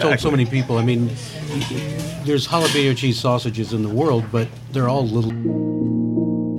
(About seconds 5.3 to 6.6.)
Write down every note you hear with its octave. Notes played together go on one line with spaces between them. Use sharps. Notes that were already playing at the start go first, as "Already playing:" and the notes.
Already playing: A#2
F3 A#3 D#4
A#2
F3 A#3 D#4